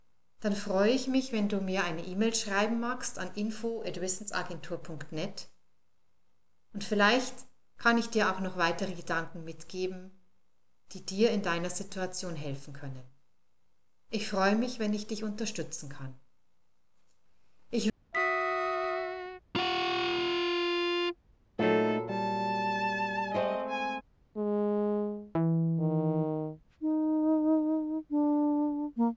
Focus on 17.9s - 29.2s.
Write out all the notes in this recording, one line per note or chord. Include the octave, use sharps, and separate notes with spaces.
F#4 E5 D#6 B6
F4 F#5
A#2 F#3 A3 D#4 A4
G3 A5
G#3 A3 C4 D#5
G#5
G#3
E3
D#3
D#4
D4
A#3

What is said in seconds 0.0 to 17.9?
dann freue ich mich, wenn du mir eine E-Mail schreiben magst an info@wissensagentur.net und vielleicht kann ich dir auch noch weitere Gedanken mitgeben, die dir in deiner Situation helfen können. Ich freue mich, wenn ich dich unterstützen kann. Ich